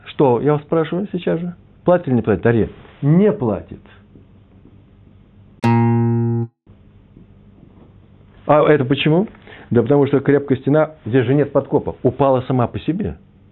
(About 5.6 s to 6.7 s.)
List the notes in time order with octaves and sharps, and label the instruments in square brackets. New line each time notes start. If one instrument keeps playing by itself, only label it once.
[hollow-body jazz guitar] A#2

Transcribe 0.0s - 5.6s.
Что? Я вас спрашиваю сейчас же. Платит или не платит? Аре. Не платит.